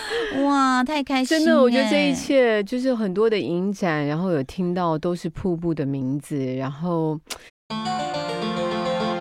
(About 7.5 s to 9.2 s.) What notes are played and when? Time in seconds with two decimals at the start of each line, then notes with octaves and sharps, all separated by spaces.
7.70 F3 A3 F4
7.85 F#4
7.99 D4
8.13 F3 D4 F4
8.29 A#4
8.42 A3
8.57 C4
8.71 A3
8.85 C4
9.00 A3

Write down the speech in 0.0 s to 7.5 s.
哇，太开心！真的，我觉得这一切就是很多的影展，然后有听到都是瀑布的名字，然后。